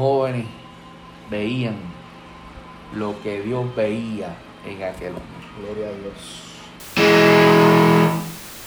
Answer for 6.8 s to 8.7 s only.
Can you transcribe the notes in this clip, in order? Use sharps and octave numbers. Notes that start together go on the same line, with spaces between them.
E3 G#3